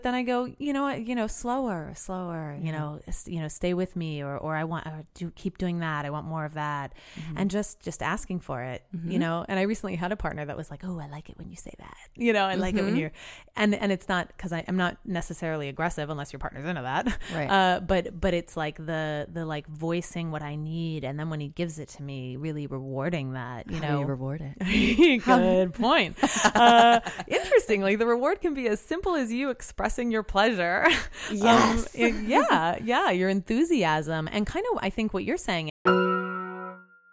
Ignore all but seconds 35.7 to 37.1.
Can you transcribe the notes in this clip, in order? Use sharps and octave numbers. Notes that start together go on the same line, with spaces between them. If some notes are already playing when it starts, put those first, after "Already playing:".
F#3 B4 E6 F6